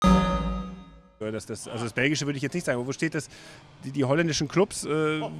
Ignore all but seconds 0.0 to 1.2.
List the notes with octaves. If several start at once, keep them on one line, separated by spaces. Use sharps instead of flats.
A1 F#3 D#6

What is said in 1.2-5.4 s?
Oder das, das, also das belgische würde ich jetzt nicht sagen, aber wo steht das? Die, die holländischen Clubs, äh,